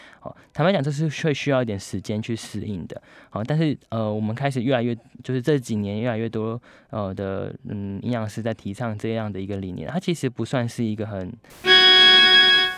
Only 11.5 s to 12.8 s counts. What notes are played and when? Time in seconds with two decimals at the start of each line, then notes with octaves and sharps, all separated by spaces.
11.65 F#4 G#6